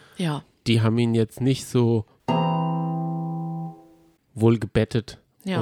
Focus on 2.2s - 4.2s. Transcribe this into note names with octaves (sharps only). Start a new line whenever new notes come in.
E3 C4 G#4 A#5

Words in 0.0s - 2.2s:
Ja. Die haben ihn jetzt nicht so